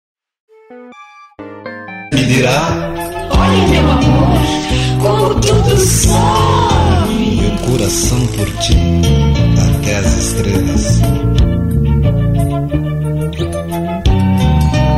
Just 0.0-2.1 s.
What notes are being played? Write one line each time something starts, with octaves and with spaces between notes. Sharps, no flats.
A4
B3
G#5 D6
G#2 D4 A#4
A#3 C5 A6
F#3 G5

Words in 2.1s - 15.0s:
me dirá: Olha, meu amor, como tudo sobe coração por ti até as estrelas.